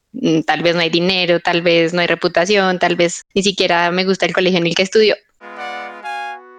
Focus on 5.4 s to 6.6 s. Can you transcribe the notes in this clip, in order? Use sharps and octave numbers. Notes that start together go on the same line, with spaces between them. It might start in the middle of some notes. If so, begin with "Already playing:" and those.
Already playing: G#3 B3 F4
D5 F#5
B3 F#4 F5 G#5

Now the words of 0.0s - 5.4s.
Mm, Tal vez no hay dinero, tal vez no hay reputación, tal vez ni siquiera me gusta el colegio en el que estudio.